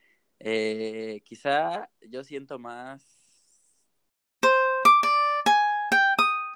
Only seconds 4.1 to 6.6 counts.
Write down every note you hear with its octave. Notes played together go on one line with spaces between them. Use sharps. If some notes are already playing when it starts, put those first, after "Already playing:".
C5
D6
D5
G#5
G5
D#6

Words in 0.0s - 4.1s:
Eh, quizá yo siento más